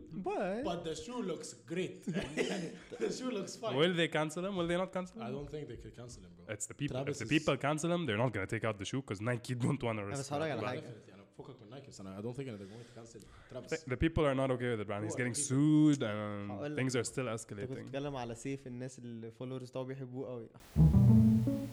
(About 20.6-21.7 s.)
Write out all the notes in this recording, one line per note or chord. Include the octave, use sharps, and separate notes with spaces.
F1 C#2 D#3 E3
F#2 B2 G3
G#1 A#2 G#3 A3
C#4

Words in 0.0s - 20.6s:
but but the shoe looks great. the shoe looks fine. will they cancel him will they not cancel I him don't think they could cancel him, bro. it's the people Travis if the is- people cancel him they're not gonna take out the shoe because Nike don't want to risk بس هقولك على that. حاجة. Definitely. يعني فكك من نايكي بس أنا I don't think they're going to cancel Travis. the people are not okay with it man. He's getting sued and لك. things are still أنت كنت escalating بتتكلم على سيف الناس اللي فولورز بتاعه بيحبوه قوي.